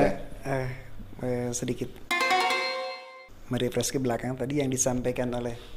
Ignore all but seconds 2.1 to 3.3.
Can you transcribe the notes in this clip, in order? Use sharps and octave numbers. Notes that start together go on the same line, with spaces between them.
F4
C5
F#4
A#4
C5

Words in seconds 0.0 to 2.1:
uh, uh, sedikit